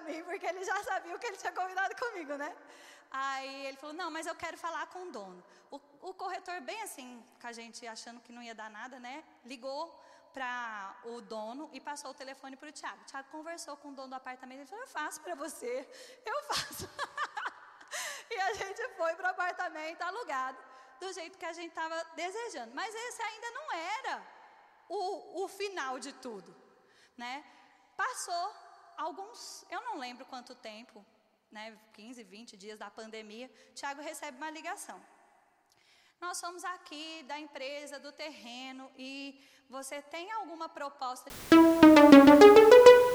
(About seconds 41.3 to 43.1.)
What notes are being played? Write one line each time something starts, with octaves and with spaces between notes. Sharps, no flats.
E4
D#4
D4
C#4
D4
G#4
A4
B4
B4